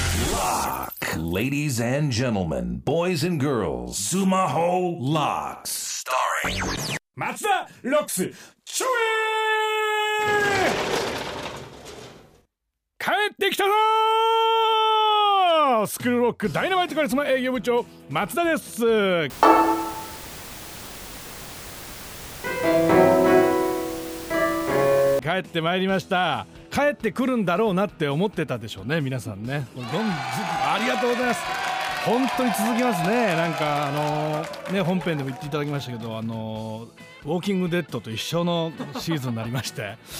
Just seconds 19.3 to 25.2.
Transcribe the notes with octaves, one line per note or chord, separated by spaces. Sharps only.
E4 A4
B4 C5
E3 F5
C3 F#3 C4 E4
E4 F#4 B4
E4 D5
C#3 C#4 F4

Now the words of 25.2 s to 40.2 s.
帰ってまいりました。帰ってくるんだろうなって思ってたでしょうね皆さんね。どんずありがとうございます。本当に続きますね。なんかあのーね本編でも言っていただきましたけどあのーウォーキングデッドと一緒のシーズンになりまして